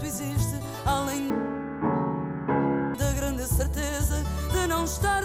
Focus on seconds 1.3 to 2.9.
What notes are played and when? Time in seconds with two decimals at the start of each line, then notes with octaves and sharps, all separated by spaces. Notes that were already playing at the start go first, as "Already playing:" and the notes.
Already playing: D#2 D#3 A3 C#4
1.81 D#2 C#3 F#3 A3
2.48 C#2 C#3 F3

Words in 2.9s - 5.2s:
da grande certeza de não estar